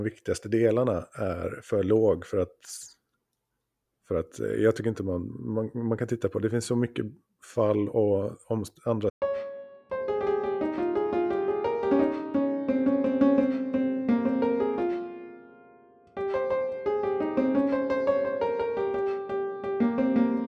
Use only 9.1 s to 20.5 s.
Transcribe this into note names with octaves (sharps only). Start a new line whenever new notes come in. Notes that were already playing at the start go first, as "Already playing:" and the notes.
C#5
C5
G#4
G4
G#4
G4
D#4
F4
G#4
F4
G4
G#4
A#4
G4
C#4
D#4
C#4
C4
C#4
C4
C#4
C4
C4
A#3
C4
A#4
G#4
F4
G4
C5
C5
G#4
G4
D#4
C4
C#4
C5
C5
C#5
C5
A#4
A#4
G4
G4
G4
G4
A#3
C4
A#3